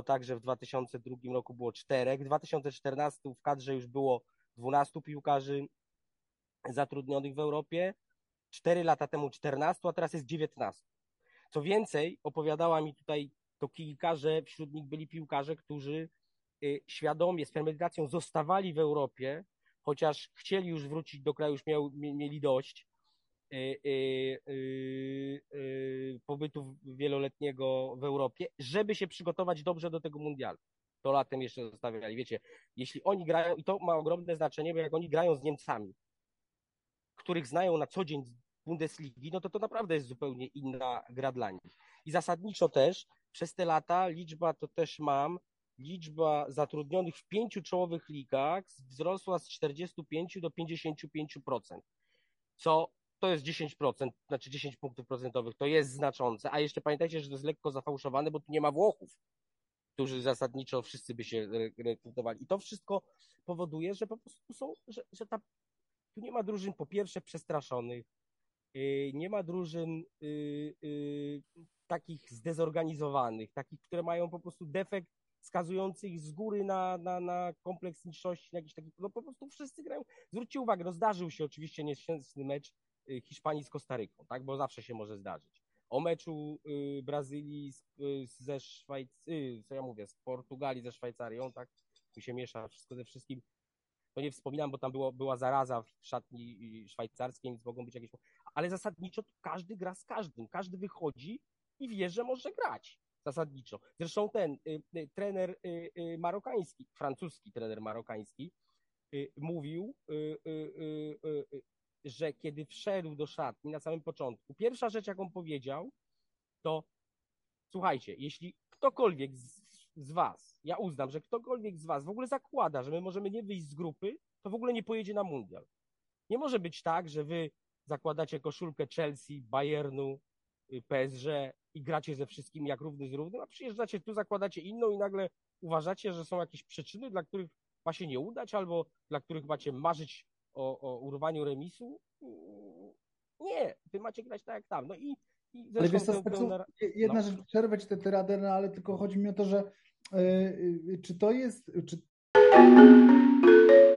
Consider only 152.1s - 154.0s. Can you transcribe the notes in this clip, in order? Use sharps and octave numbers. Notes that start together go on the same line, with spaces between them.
G#4 B4 A5
B3 F4 F#4 D#5 G5
B3 C4 G#4
C#4
F4 A4
C#5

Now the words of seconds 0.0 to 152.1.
tak, że w 2002 roku było czterech, w 2014 w kadrze już było 12 piłkarzy zatrudnionych w Europie, 4 lata temu 14, a teraz jest 19. Co więcej, opowiadała mi tutaj to kilka, że wśród nich byli piłkarze, którzy y, świadomie, z premedytacją zostawali w Europie, chociaż chcieli już wrócić do kraju, już miał, mieli dość y, y, pobytu wieloletniego w Europie, żeby się przygotować dobrze do tego mundialu. To latem jeszcze zostawiali. Wiecie, jeśli oni grają, i to ma ogromne znaczenie, bo jak oni grają z Niemcami, których znają na co dzień Bundesligi, no to to naprawdę jest zupełnie inna gra dla nich. I zasadniczo też przez te lata liczba to też mam, liczba zatrudnionych w pięciu czołowych ligach wzrosła z 45 do 55%, co to jest 10%, znaczy 10 punktów procentowych, to jest znaczące, a jeszcze pamiętajcie, że to jest lekko zafałszowane, bo tu nie ma Włochów, którzy zasadniczo wszyscy by się rekrutowali. I to wszystko powoduje, że po prostu są, że, że ta, tu nie ma drużyn po pierwsze przestraszonych, Y, nie ma drużyn y, y, takich zdezorganizowanych, takich, które mają po prostu defekt skazujący ich z góry na, na, na kompleks niższości, jakiś taki, no po prostu wszyscy grają. Zwróćcie uwagę, no zdarzył się oczywiście nieszczęsny mecz Hiszpanii z Kostaryką, tak, bo zawsze się może zdarzyć. O meczu Brazylii z, ze Szwajcarii, co ja mówię, z Portugalii ze Szwajcarią, tak, tu się miesza wszystko ze wszystkim, to nie wspominam, bo tam było, była zaraza w szatni szwajcarskiej, więc mogą być jakieś. Ale zasadniczo każdy gra z każdym, każdy wychodzi i wie, że może grać. Zasadniczo. Zresztą ten y, y, trener y, y marokański, francuski trener marokański, y, mówił, y, że kiedy wszedł do szatni na samym początku, pierwsza rzecz, jaką powiedział, to słuchajcie, jeśli ktokolwiek z, z was, ja uznam, że ktokolwiek z was w ogóle zakłada, że my możemy nie wyjść z grupy, to w ogóle nie pojedzie na mundial. Nie może być tak, że wy zakładacie koszulkę Chelsea, Bayernu, y, PSG i gracie ze wszystkimi jak równy z równym, a przyjeżdżacie tu, zakładacie inną i nagle uważacie, że są jakieś przyczyny, dla których ma się nie udać, albo dla których macie marzyć o, o urwaniu remisu. Nie, wy macie grać tak jak tam. No i ale wiesz, to, to, jedna no. rzecz, przerwę ci tę tyradę, no ale tylko chodzi mi o to, że yy, czy to jest, czy,